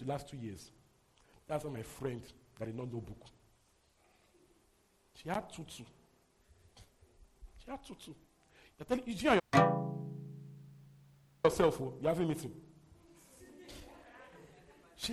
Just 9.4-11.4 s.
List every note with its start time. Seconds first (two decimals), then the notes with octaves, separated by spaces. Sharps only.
9.53 C#3 E3 G3